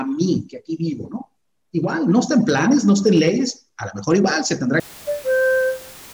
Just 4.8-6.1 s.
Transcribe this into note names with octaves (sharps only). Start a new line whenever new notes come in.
D5
C5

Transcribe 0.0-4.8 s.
mí, que aquí vivo, ¿no? igual, no está en planes, no está en leyes, a lo mejor igual se tendrá